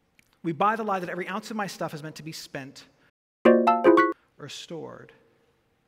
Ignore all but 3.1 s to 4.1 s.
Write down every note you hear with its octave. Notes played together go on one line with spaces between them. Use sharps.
A#3 F4 F#4 C5 D5 D#5
F5 A5 E6
E4 F4 G#4 C5
C#6 F#6 B6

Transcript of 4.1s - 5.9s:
or stored.